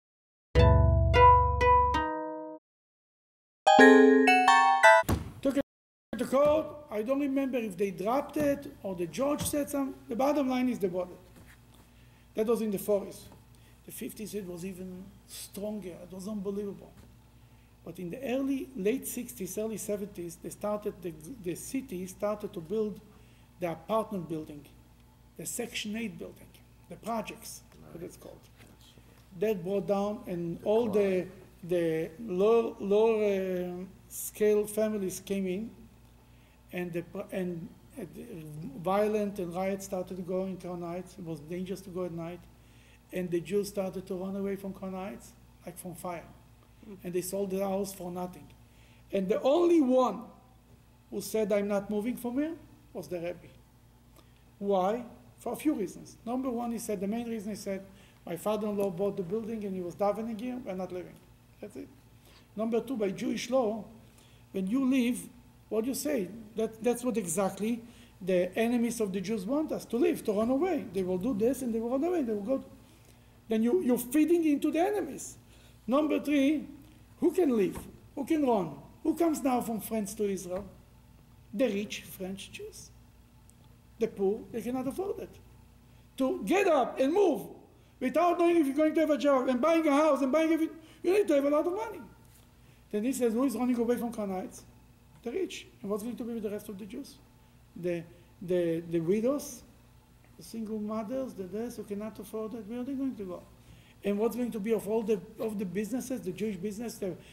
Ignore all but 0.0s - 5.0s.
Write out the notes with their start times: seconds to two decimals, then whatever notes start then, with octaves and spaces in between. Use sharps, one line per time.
0.55 C#2 F#2 A#2 E3 A5
1.14 B4 F5
1.61 B4
1.94 D#4
3.67 D#5 G5 G#5
3.79 C4 G#4 A4 G#6 A#6
4.27 F#5 C#7 E7
4.48 G5 A#5 C#6 A6
4.83 E5 A5 B5 F#6 G6 B6